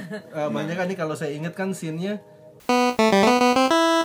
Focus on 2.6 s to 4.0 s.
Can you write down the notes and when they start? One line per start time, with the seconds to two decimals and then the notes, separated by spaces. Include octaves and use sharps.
2.69 B3
2.99 A3
3.12 G3
3.23 A3
3.27 B3
3.42 B3
3.56 C4
3.70 E4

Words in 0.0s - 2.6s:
eh, banyak kan nih kalau saya inget kan scene-nya